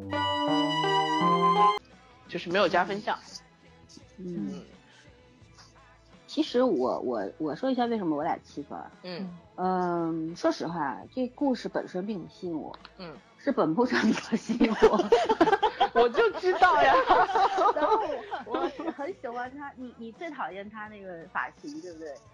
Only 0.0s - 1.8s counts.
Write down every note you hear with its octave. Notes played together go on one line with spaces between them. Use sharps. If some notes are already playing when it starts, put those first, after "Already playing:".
Already playing: G2
D4 B5
D#3 B5
G4
F3 C6
G#4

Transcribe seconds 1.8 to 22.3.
就是没有加分项。嗯，其实我我我说一下为什么我俩七分。嗯嗯，说实话，这故事本身并不吸引我。嗯，是本部长比较吸引我。我就知道呀。然后我很喜欢他，你你最讨厌他那个发型，对不对？